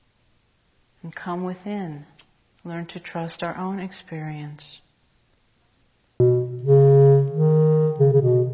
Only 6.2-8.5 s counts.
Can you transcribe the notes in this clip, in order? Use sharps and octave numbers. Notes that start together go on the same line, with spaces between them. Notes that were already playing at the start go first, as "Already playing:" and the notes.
Already playing: B2
C#3
D#3
C#3
C#3
B2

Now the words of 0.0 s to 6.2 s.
and come within, learn to trust our own experience.